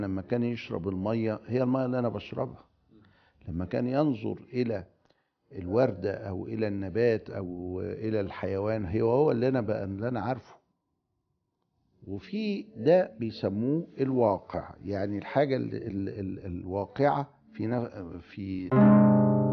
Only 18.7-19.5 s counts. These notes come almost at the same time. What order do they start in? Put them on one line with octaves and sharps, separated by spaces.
C3 G#3 D4 G#2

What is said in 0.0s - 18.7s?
لما كان يشرب المية هي المية اللي أنا بشربها. لما كان ينظر إلى الوردة أو إلى النبات أو إلى الحيوان هو هو اللي أنا بقى اللي أنا عارفه. وفي ده بيسموه الواقع يعني الحاجة ال ال ال الواقعة في في